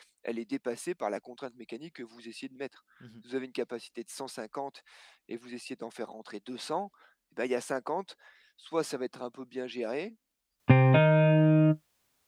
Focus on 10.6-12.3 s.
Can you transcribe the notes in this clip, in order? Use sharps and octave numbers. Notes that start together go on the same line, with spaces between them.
C3 C4
D#3 D#4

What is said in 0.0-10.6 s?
elle est dépassée par la contrainte mécanique que vous essayez de mettre. Mmh Vous avez une capacité de 150 et vous essayez d'en faire rentrer 200, et ben, il y a 50, soit ça va être un peu bien géré,